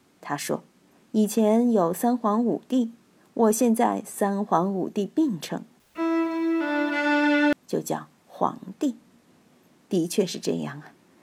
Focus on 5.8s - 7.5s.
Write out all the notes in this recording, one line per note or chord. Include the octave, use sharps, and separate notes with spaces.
E4
E4
D4
D4